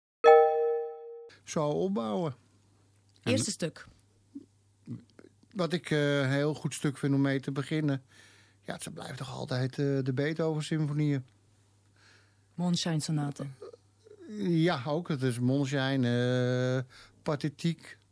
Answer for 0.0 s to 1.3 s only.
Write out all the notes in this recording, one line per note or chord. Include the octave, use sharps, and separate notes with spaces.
A#4 D#5 G5